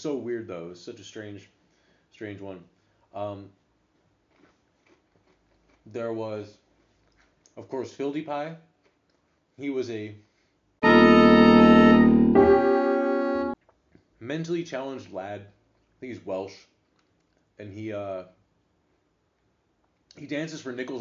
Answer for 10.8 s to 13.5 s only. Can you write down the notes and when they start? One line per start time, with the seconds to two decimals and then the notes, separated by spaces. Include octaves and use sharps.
10.83 D#1 B3 F4 A4 D#5 A#5
12.35 C#4 G4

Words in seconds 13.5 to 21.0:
mentally challenged lad. I think he's Welsh, and he uh, he dances for nickels